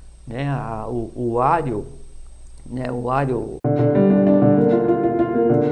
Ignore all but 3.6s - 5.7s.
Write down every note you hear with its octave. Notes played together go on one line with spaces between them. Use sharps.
D3
D3
G3
D4
D4
D3
A#3
F4
F4
F4
F4
A#3
D3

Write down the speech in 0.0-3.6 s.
Né? A, o, o Ário, né? o Ário,